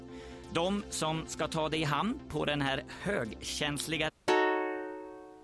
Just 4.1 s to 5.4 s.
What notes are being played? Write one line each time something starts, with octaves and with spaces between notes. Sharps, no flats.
D#4 F#4 A4 C#5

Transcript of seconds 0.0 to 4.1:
De som ska ta dig i hamn på den här högkänsliga